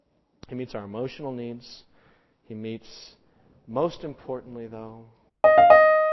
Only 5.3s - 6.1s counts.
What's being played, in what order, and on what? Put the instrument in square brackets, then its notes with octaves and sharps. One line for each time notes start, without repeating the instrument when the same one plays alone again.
[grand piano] D#5
F5
D#5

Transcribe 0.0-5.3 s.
He meets our emotional needs. He meets, most importantly, though,